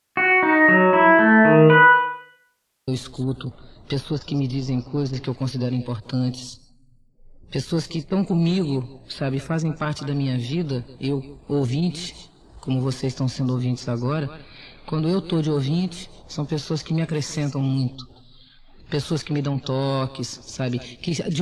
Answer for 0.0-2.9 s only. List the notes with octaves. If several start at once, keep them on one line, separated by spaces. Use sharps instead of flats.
F#4
D#4
F#3
E4
A3
D#3
B4